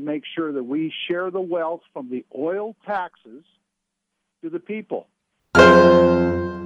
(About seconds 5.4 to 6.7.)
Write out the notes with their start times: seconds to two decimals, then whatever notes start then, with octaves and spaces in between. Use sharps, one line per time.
5.55 F2 F#3 G#4 C5 E5 F6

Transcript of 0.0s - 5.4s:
make sure that we share the wealth from the oil taxes to the people.